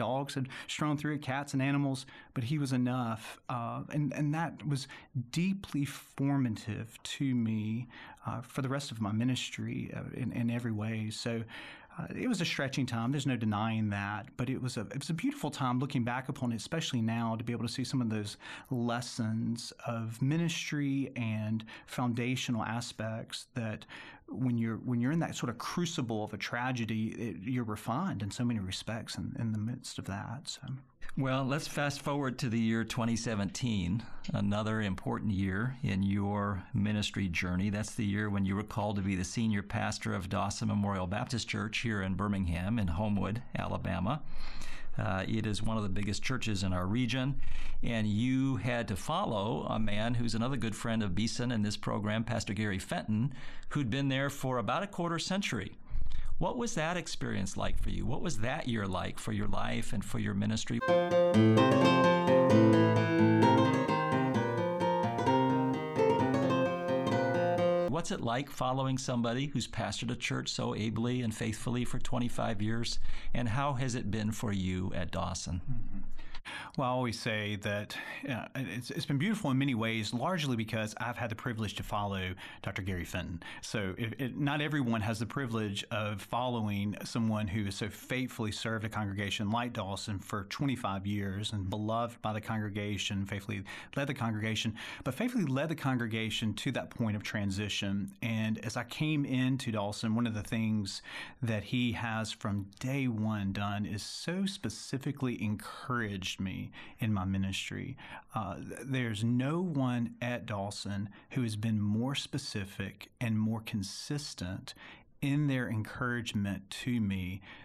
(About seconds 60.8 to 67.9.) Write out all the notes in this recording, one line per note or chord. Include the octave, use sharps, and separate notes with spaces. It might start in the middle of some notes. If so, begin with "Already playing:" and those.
Already playing: C5
F3
F3
A2
C3 C5
C#5
F3 C5
F3
C3
A2 B4
E3
E3
A2
C3 A#4
C5
D#3
C#5
D#3 C5
C3
A#2 B4
F3
F3 A#4
A#2
B4
C3 A#4
D#3
D#3
C3 A4
A#4
C3 B4
C#5
F3
C5
F3
C3
C5
A#2 B4
F3
F3